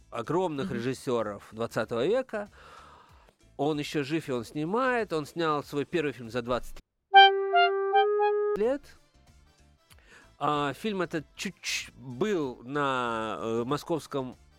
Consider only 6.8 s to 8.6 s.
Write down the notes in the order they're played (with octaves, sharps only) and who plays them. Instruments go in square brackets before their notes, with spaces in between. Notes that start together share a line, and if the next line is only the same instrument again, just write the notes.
[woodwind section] G4 [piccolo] G5
[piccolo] F5
[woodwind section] G#4 [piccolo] G5
[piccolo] G#5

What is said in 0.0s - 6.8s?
огромных режиссеров 20 века. Он еще жив и он снимает. Он снял свой первый фильм за 20